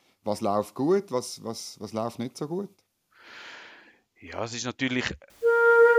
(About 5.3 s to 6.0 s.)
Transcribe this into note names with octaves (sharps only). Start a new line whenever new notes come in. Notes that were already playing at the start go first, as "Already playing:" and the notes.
A#4